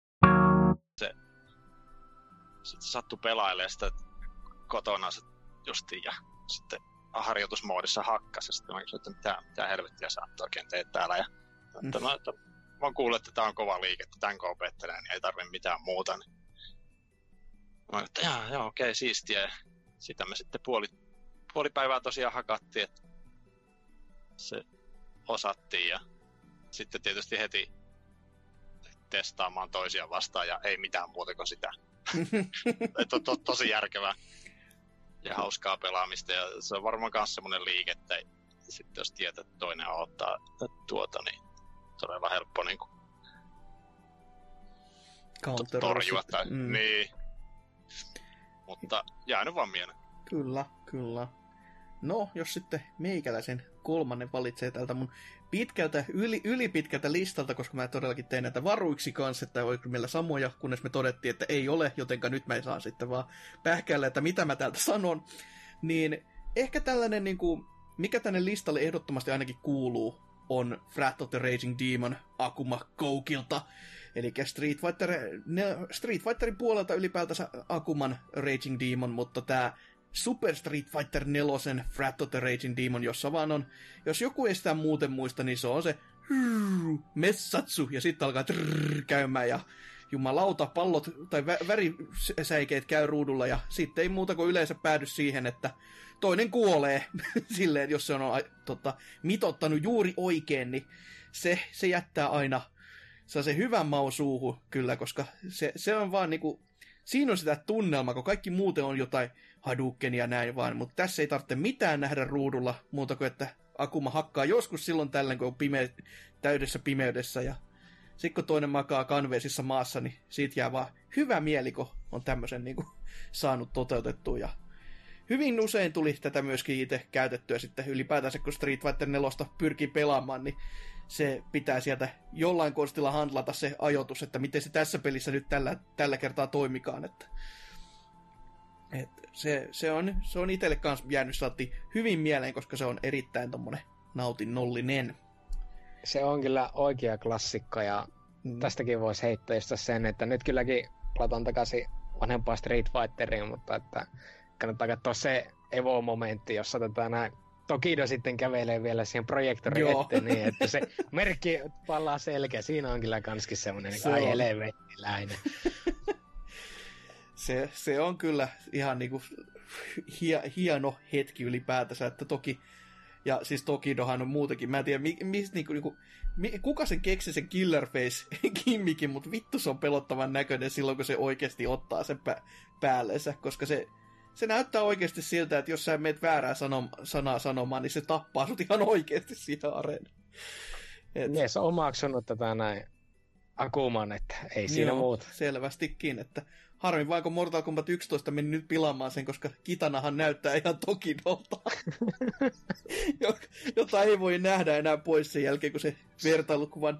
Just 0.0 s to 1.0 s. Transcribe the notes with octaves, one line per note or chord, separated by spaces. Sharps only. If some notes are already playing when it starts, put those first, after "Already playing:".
D#2 F#3 A#3 C#5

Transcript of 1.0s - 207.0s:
se, sit se sattui pelailemaan sitä kotona justiin, ja sitten harjoitusmoodissa hakkas, ja sitten mä kysyin, että mitä, mitä helvettiä sä oikein teet täällä, ja että, no, että mä oon kuullut, että tää on kova liike, että tän kun opettelee, niin ei tarvi mitään muuta. Niin. Mä että joo, joo okei, okay, siistiä. Ja sitä me sitten puoli, puoli päivää tosiaan hakattiin, että se osattiin ja sitten tietysti heti testaamaan toisia vastaan ja ei mitään muuta kuin sitä. to, to, tosi järkevää ja hauskaa pelaamista ja se on varmaan myös semmoinen liike, että sitten jos tietää, että toinen aloittaa tuota, niin todella helppo niin kuin, torjua. Tai, mm. Niin. Mutta jäänyt vaan mieleen. Kyllä, kyllä. No, jos sitten meikäläisen kolmannen valitsee tältä mun pitkältä, yli, ylipitkältä listalta, koska mä todellakin tein näitä varuiksi kanssa, että oliko meillä samoja, kunnes me todettiin, että ei ole, jotenka nyt mä saan sitten vaan pähkäillä, että mitä mä täältä sanon, niin ehkä tällainen, niin kuin, mikä tänne listalle ehdottomasti ainakin kuuluu, on Frat of the Raging Demon Akuma Koukilta. Eli Street, Fighter, Street Fighterin puolelta ylipäätänsä Akuman Raging Demon, mutta tämä Super Street Fighter 4 Frat of the Raging Demon, jossa vaan on, jos joku ei sitä muuten muista, niin se on se messatsu, ja sitten alkaa trrr, käymään, ja jumalauta, pallot tai vä- värisäikeet käy ruudulla, ja sitten ei muuta kuin yleensä päädy siihen, että toinen kuolee. Silleen, jos se on a, tota, mitottanut juuri oikein, niin se, se jättää aina saa se hyvän maun suuhun kyllä, koska se, se on vaan niinku, siinä on sitä tunnelmaa, kun kaikki muuten on jotain Hadouken ja näin vaan, mutta tässä ei tarvitse mitään nähdä ruudulla muuta kuin, että Akuma hakkaa joskus silloin tällöin, kun on pime- täydessä pimeydessä ja sitten kun toinen makaa kanveesissa maassa, niin siitä jää vaan hyvä mieli, kun on tämmöisen niin kuin, saanut toteutettua. Ja hyvin usein tuli tätä myöskin itse käytettyä sitten ylipäätänsä, kun Street Fighter 4 pyrkii pelaamaan, niin se pitää sieltä jollain konstilla handlata se ajoitus, että miten se tässä pelissä nyt tällä, tällä kertaa toimikaan. Että, et se, se, on, se on itselle kanssa jäänyt saatti hyvin mieleen, koska se on erittäin tommonen nautinnollinen. Se on kyllä oikea klassikko ja mm. tästäkin voisi heittää just sen, että nyt kylläkin palataan takaisin vanhempaa Street Fighteriin, mutta että kannattaa katsoa se Evo-momentti, jossa tätä näin Tokido sitten kävelee vielä siihen projektorin eteen niin, että se merkki palaa selkeä. Siinä on kyllä kanskin semmoinen se ai helvettiläinen. se, se on kyllä ihan niinku hie, hieno hetki ylipäätänsä, että toki ja siis Tokidohan on muutenkin, mä en tiedä, mi, mi, niinku, niinku, mi, kuka sen keksi sen killer face kimmikin, mutta vittu se on pelottavan näköinen silloin, kun se oikeasti ottaa sen pä, päälleensä, koska se se näyttää oikeasti siltä, että jos sä meet väärää sanom- sanaa sanomaan, niin se tappaa sut ihan oikeasti siihen areenaan. Et... Ne, on omaksunut tätä näin Akuman, että ei siinä Joo, muuta. selvästikin, että harmi vaan kun Mortal Kombat 11 meni nyt pilaamaan sen, koska Kitanahan näyttää ihan Tokidolta, jota ei voi nähdä enää pois sen jälkeen, kun se vertailukuvan